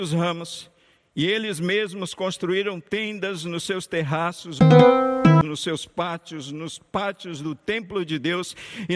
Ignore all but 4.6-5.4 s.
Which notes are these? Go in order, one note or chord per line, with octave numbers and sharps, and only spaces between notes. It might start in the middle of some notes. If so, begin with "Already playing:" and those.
D#3 C4
B3
C4
D#3 E4